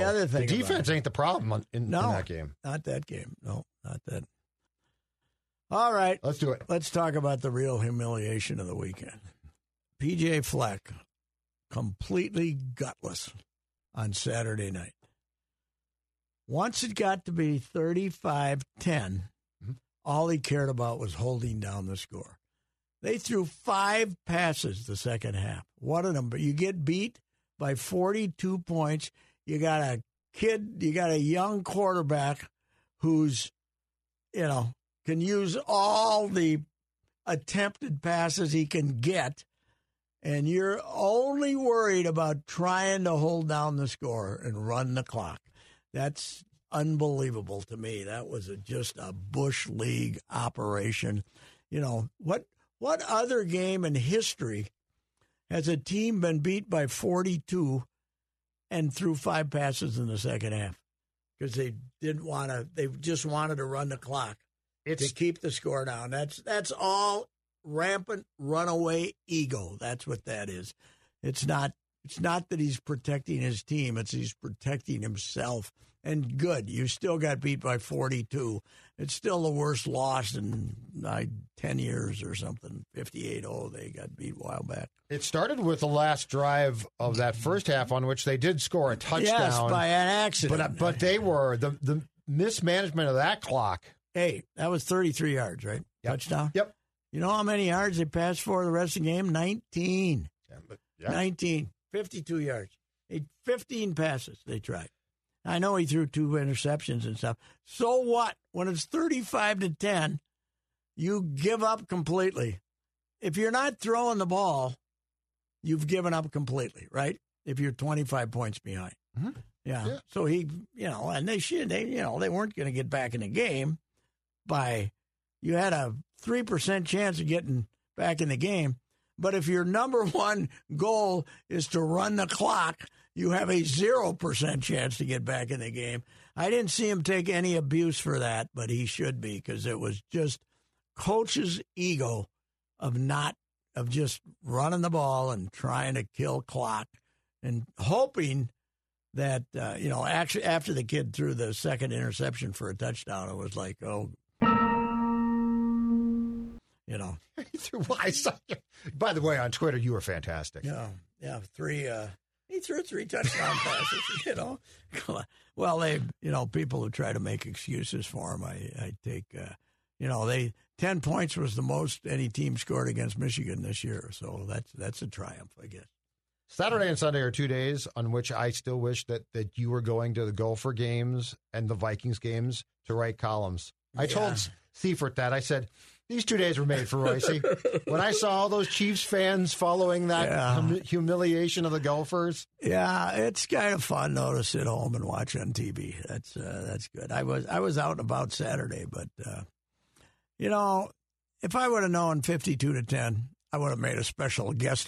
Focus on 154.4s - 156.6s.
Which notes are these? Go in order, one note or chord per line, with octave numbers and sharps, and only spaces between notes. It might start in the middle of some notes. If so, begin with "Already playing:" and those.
A#3 A#5 E6